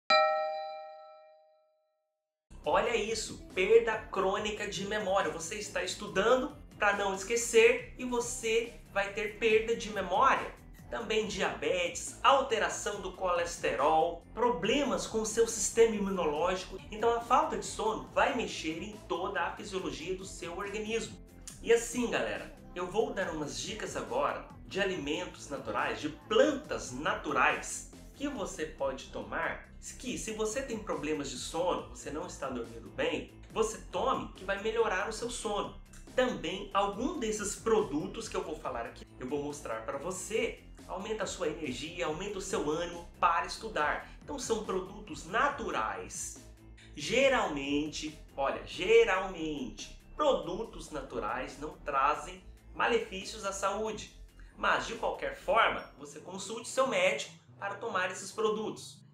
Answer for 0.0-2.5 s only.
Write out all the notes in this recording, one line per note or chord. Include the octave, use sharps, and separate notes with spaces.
D#5 G5 E6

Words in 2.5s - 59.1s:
Olha isso, perda crônica de memória. Você está estudando para não esquecer e você vai ter perda de memória também diabetes, alteração do colesterol, problemas com o seu sistema imunológico. Então a falta de sono vai mexer em toda a fisiologia do seu organismo. E assim, galera, eu vou dar umas dicas agora de alimentos naturais, de plantas naturais que você pode tomar que se você tem problemas de sono, você não está dormindo bem, você tome que vai melhorar o seu sono. Também algum desses produtos que eu vou falar aqui, eu vou mostrar para você, aumenta a sua energia, aumenta o seu ânimo para estudar. Então são produtos naturais. Geralmente, olha, geralmente, produtos naturais não trazem malefícios à saúde. Mas de qualquer forma, você consulte seu médico para tomar esses produtos.